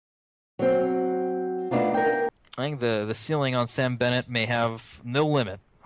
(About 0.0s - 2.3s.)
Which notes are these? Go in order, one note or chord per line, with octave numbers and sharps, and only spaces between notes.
F#3 C4
A3 B3 D4 D#4 F4
A#4 G5